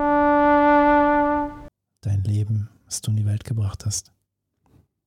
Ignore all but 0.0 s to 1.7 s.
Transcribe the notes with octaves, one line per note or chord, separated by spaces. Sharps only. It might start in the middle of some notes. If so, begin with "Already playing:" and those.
Already playing: D4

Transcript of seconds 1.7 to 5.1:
dein Leben, was du in die Welt gebracht hast.